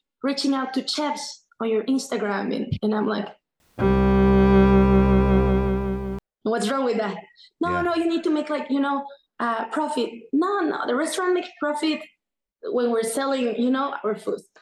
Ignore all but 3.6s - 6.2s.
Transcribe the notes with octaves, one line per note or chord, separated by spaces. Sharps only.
C2 G3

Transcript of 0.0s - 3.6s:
reaching out to chefs on your instagram and, and i'm like